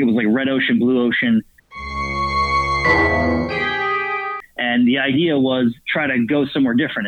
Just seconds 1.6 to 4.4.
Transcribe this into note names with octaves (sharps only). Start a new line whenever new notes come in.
C#2 C#6 C7
E2 G#2 F3 B6
G4 G#4 G5